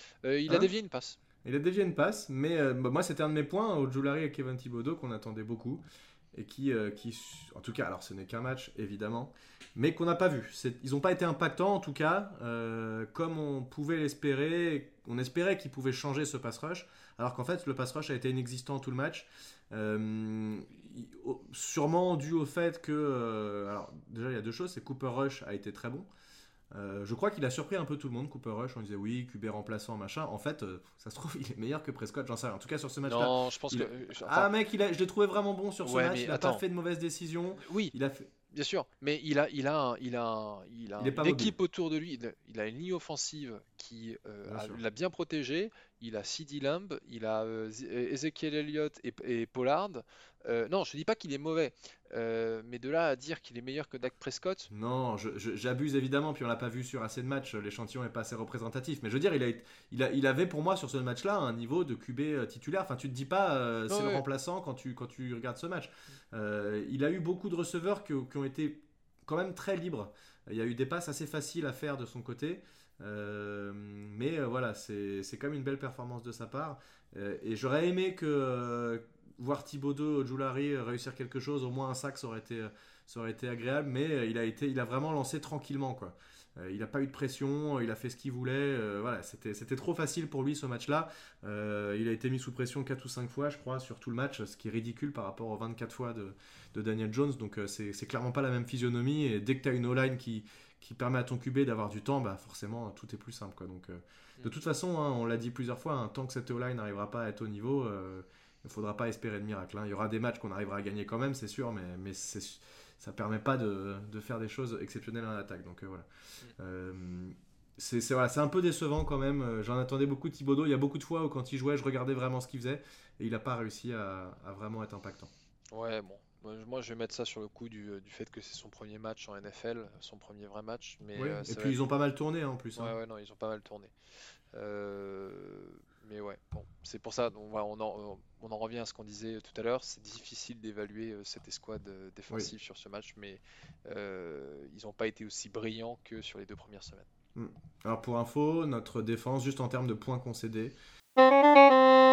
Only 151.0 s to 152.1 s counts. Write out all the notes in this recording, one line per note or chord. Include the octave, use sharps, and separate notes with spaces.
C4
C#4
D4
C#4
C4